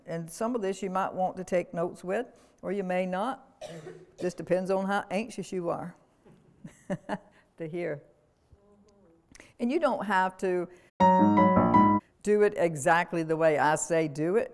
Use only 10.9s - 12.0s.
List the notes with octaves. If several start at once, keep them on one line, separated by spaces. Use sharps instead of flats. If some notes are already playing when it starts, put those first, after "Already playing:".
F#3 A#5
G#2
F#3 B5
A#1
G#2 B5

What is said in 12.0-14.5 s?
do it exactly the way I say do it.